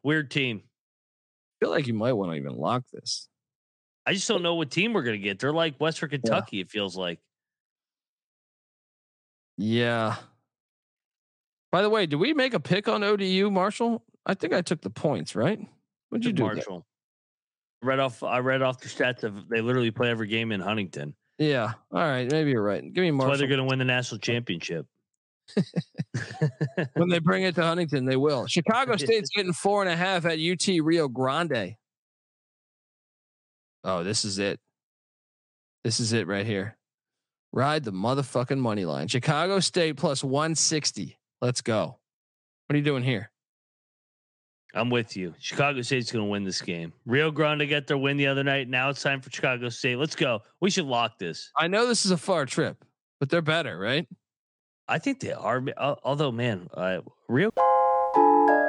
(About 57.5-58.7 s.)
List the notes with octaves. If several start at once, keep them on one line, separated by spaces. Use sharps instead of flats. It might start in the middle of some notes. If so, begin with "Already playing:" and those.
C5 F5 G#5 C6
D4 F4 A4 G#5 A5 B5
D5 D#5 F5 G#6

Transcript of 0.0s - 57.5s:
Weird team. I feel like you might want to even lock this. I just don't know what team we're gonna get. They're like Western Kentucky, yeah. it feels like. Yeah. By the way, did we make a pick on ODU, Marshall? I think I took the points, right? What'd you do? Marshall. Read off I read off the stats of they literally play every game in Huntington. Yeah. All right. Maybe you're right. Give me Marshall. That's why they're gonna win the national championship. When they bring it to Huntington, they will. Chicago State's getting four and a half at UT Rio Grande. Oh, this is it. This is it right here. Ride the motherfucking money line. Chicago State plus 160. Let's go. What are you doing here? I'm with you. Chicago State's going to win this game. Rio Grande got their win the other night. Now it's time for Chicago State. Let's go. We should lock this. I know this is a far trip, but they're better, right? I think they are. Although, man, uh, Rio